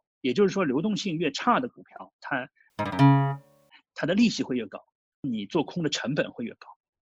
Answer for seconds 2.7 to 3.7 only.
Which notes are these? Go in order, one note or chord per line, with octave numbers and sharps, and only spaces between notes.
G#2
G2
F#2
C#3